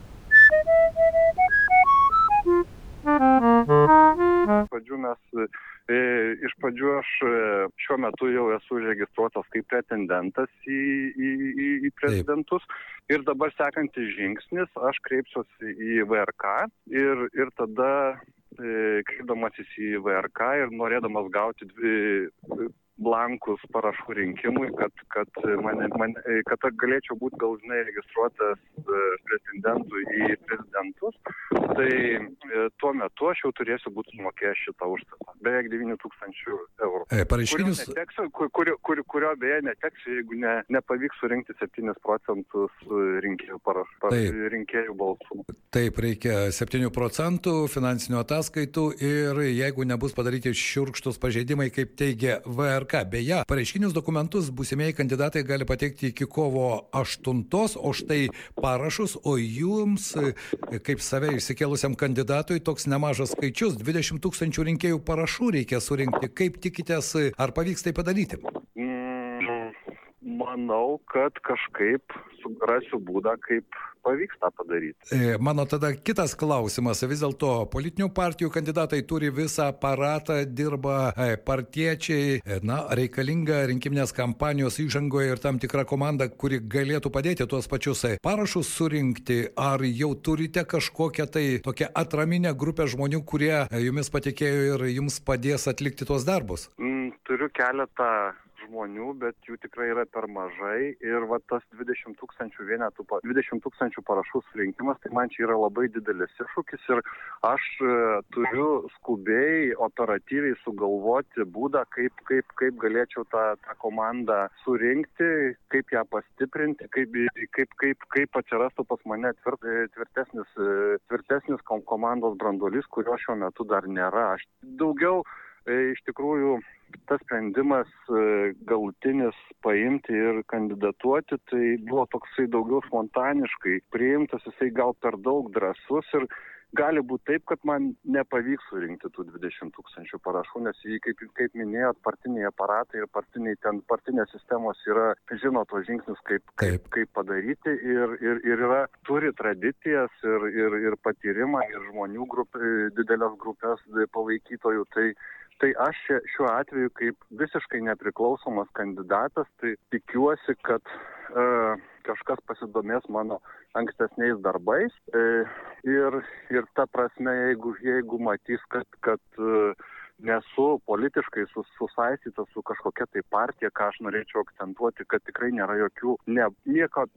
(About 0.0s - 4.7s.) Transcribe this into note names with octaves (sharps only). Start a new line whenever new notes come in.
A6
D#5
E5
E5
E5
F#5
G#6
F#5
C#6
E6
G#5
F4
D4
C4
A#3
D3
D#4
F4
G#3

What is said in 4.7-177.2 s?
pradžių mes, e, iš pradžių aš e, šiuo metu jau esu registruotas kaip pretendentas į, į, į, į prezidentus. Taip. Ir dabar sekantis žingsnis, aš kreipsiuosi į VRK ir, ir tada e, kreipdamasis į VRK ir norėdamas gauti dvi blankus parašų rinkimui, kad, kad, mane, man, kad galėčiau būti galutinai registruotas e, pretendentų į prezidentus, tai e, tuo metu aš jau turėsiu būti sumokėjęs šitą užstatą. Beveik 9 tūkstančių eurų. E, pareiškinius. Kurio, neteksiu, kur, kur, kurio beje neteksiu, jeigu ne, nepavyks surinkti 7 procentus rinkėjų, paraš, Taip. rinkėjų balsų. Taip, reikia 7 procentų finansinių ataskaitų ir jeigu nebus padaryti šiurkštus pažeidimai, kaip teigia VRK, tvarka. Beje, pareiškinius dokumentus būsimieji kandidatai gali pateikti iki kovo 8, o štai parašus, o jums, kaip save išsikėlusiam kandidatui, toks nemažas skaičius- 20 tūkstančių rinkėjų parašų reikia surinkti. Kaip tikitės, ar pavyks tai padaryti? Mm, manau, kad kažkaip rasiu būdą, kaip pavyks tą padaryti. E, mano tada kitas klausimas. Vis dėlto politinių partijų kandidatai turi visą aparatą, dirba e, partiečiai, e, na, reikalinga rinkiminės kampanijos įžangoje ir tam tikra komanda, kuri galėtų padėti tuos pačius parašus surinkti. Ar jau turite kažkokią tai tokią atraminę grupę žmonių, kurie jumis patikėjo ir jums padės atlikti tuos darbus? Mm, turiu keletą žmonių, bet jų tikrai yra per mažai ir va tas 20 tūkstančių vienetų, 20 tūkstančių parašų surinkimas, tai man čia yra labai didelis iššūkis ir aš e, turiu skubiai, operatyviai sugalvoti būdą, kaip, kaip, kaip galėčiau tą, tą komandą surinkti, kaip ją pastiprinti, kaip, kaip, kaip, kaip atsirastų pas mane tvirt, tvirtesnis, tvirtesnis komandos branduolys, kurio šiuo metu dar nėra. Aš daugiau e, iš tikrųjų tas sprendimas e, galutinis paimti ir kandidatuoti, tai buvo toksai daugiau spontaniškai priimtas, jisai gal per daug drasus ir gali būti taip, kad man nepavyks surinkti tų 20 tūkstančių parašų, nes jį, kaip, kaip minėjot, partiniai aparatai ir partiniai, ten partinės sistemos yra, žino tos žingsnius, kaip, kaip, kaip padaryti ir, ir, ir yra, turi tradicijas ir, ir, ir patyrimą ir žmonių grupė, didelės grupės palaikytojų. Tai, Tai aš šiuo atveju kaip visiškai nepriklausomas kandidatas, tai tikiuosi, kad e, kažkas pasidomės mano ankstesniais darbais. E, ir, ir ta prasme, jeigu, jeigu matys, kad, kad e, nesu politiškai sus, susaistytas su kažkokia tai partija, ką aš norėčiau akcentuoti, kad tikrai nėra jokių, ne, nieko,